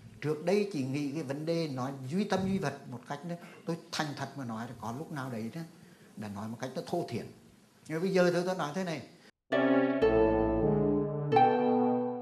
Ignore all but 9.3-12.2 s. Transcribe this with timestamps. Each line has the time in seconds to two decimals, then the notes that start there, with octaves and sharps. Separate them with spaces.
9.52 C3 C#4 D5 E5
10.02 A#1 A2 A4
10.62 D3 G#3
11.32 B2 B3 A4 G5